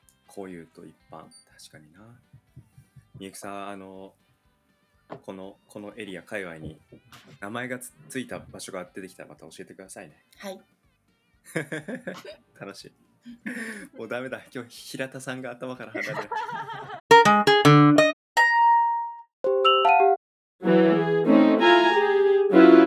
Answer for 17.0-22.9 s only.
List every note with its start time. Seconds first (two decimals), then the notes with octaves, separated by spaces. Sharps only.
17.11 A#4
17.25 G#3
17.47 G#4
17.65 D3
17.98 D#5
18.37 A#5
19.44 G4 C5
19.65 E6 F7 F#7
19.85 F5 F#5 A5 D#7
20.00 G4
20.62 E3 F#3
20.92 G#4
21.26 A3 C4 C#4 D#4
21.59 E4 F4 G#5 A#5
21.93 G4 G#4
22.51 F#3 C#4 E4 F4 B4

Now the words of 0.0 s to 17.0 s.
こういうと一般。確かにな。みゆきさんあのこのこのエリア界隈に名前がつついた場所が出てきたらまた教えてくださいね。はい。楽しい。もうダメだ。今日平田さんが頭から離れる。